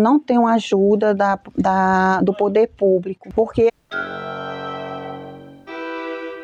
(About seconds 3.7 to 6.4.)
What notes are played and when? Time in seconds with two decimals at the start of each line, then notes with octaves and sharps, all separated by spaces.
3.92 F#1 G#4 E5 G5 F6 F#6
5.67 E4 G4 B4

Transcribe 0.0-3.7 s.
não tenho ajuda da, da do poder público, porque